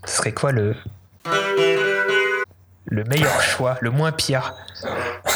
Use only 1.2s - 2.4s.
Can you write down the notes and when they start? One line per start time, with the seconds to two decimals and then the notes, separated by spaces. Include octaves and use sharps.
1.25 E3
1.32 G3 B4
1.57 E3
1.76 G#3
1.84 G3
2.08 G#3